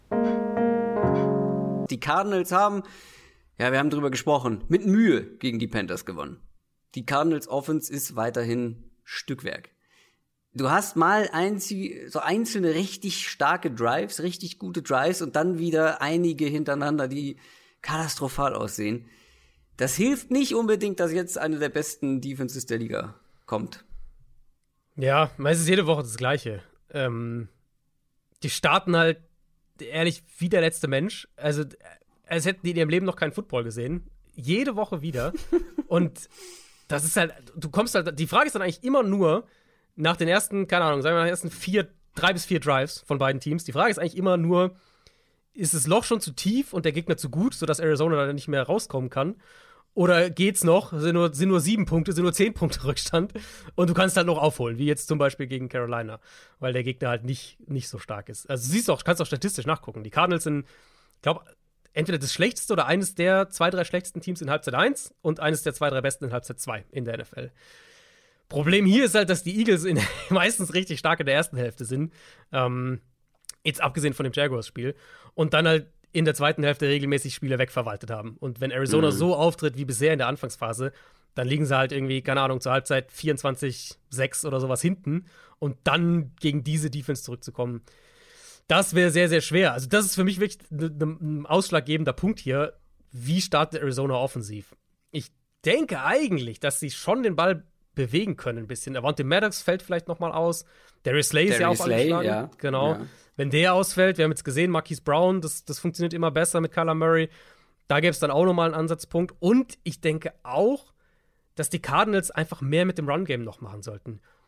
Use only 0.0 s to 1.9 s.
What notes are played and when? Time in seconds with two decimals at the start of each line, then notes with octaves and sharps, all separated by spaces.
0.12 G#3 A#3
0.57 A#3
0.96 G#3
1.03 C#3 F#3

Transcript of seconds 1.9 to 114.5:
Die Cardinals haben, ja, wir haben drüber gesprochen, mit Mühe gegen die Panthers gewonnen. Die Cardinals Offense ist weiterhin Stückwerk. Du hast mal einzig, so einzelne richtig starke Drives, richtig gute Drives und dann wieder einige hintereinander, die katastrophal aussehen. Das hilft nicht unbedingt, dass jetzt eine der besten Defenses der Liga kommt. Ja, meistens jede Woche das Gleiche. Ähm, die starten halt, ehrlich, wie der letzte Mensch. Also, als hätten die in ihrem Leben noch keinen Football gesehen. Jede Woche wieder. Und das ist halt, du kommst halt, die Frage ist dann eigentlich immer nur, nach den ersten, keine Ahnung, sagen wir nach den ersten vier, drei bis vier Drives von beiden Teams, die Frage ist eigentlich immer nur, ist das Loch schon zu tief und der Gegner zu gut, sodass Arizona da nicht mehr rauskommen kann? Oder geht's noch? Sind nur, sind nur sieben Punkte, sind nur zehn Punkte Rückstand und du kannst halt noch aufholen, wie jetzt zum Beispiel gegen Carolina, weil der Gegner halt nicht, nicht so stark ist. Also siehst du auch, kannst auch statistisch nachgucken. Die Cardinals sind, ich glaube, entweder das schlechteste oder eines der zwei, drei schlechtesten Teams in Halbzeit 1 und eines der zwei, drei besten in Halbzeit 2 in der NFL. Problem hier ist halt, dass die Eagles in, meistens richtig stark in der ersten Hälfte sind. Ähm, jetzt abgesehen von dem Jaguars-Spiel. Und dann halt in der zweiten Hälfte regelmäßig Spiele wegverwaltet haben. Und wenn Arizona mhm. so auftritt wie bisher in der Anfangsphase, dann liegen sie halt irgendwie, keine Ahnung, zur Halbzeit 24-6 oder sowas hinten. Und dann gegen diese Defense zurückzukommen, das wäre sehr, sehr schwer. Also, das ist für mich wirklich ein ausschlaggebender Punkt hier. Wie startet Arizona offensiv? Ich denke eigentlich, dass sie schon den Ball bewegen können ein bisschen. Avante Maddox fällt vielleicht noch mal aus. Darius Slay ist ja auch Slay, ja. Genau. Ja. Wenn der ausfällt, wir haben jetzt gesehen, Marquise Brown, das, das funktioniert immer besser mit Kyler Murray. Da gäbe es dann auch noch mal einen Ansatzpunkt. Und ich denke auch, dass die Cardinals einfach mehr mit dem Run-Game noch machen sollten.